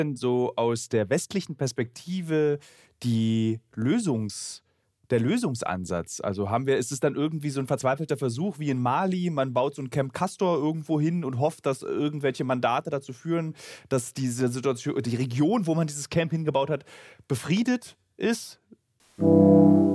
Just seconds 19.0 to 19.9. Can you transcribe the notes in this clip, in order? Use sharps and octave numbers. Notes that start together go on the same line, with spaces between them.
G2 E3